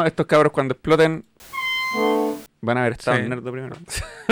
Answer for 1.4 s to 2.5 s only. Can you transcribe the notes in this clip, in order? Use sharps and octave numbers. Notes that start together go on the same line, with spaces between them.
C6
D3 A3 B3